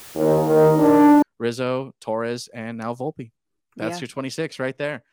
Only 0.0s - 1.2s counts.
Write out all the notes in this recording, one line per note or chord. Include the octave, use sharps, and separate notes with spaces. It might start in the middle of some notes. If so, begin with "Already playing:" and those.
D#2
D#3
D4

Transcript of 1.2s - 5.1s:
Rizzo, Torres, and now Volpe. That's Yeah. your 26 right there.